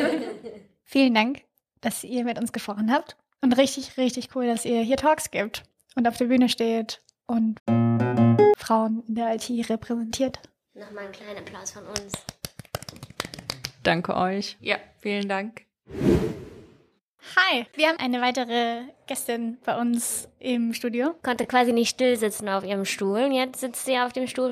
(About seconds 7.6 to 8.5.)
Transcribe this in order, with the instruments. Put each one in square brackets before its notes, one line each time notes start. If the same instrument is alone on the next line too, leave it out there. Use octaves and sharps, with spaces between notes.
[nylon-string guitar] A#2
B2
A#2
G#4